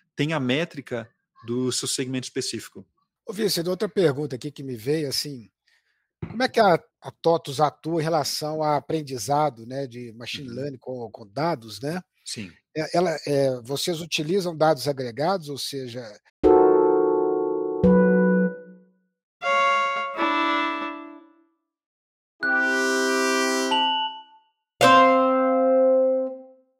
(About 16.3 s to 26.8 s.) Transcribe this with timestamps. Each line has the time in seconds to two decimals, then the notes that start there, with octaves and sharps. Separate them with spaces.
16.44 D#4 F4 F#4 A4 A#4 C5
17.84 F#3 B4
19.43 C#5 F5
20.15 D4 E4
22.43 C4 E4 G4 F#6
23.71 A5 F7 F#7
24.81 C4 C5 F5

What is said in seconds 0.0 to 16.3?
tem a métrica do seu segmento específico. Ô, Vicente, outra pergunta aqui que me veio, assim, como é que a, a TOTUS atua em relação a aprendizado né, de machine uhum. learning com, com dados, né? Sim. É, ela, é, vocês utilizam dados agregados, ou seja,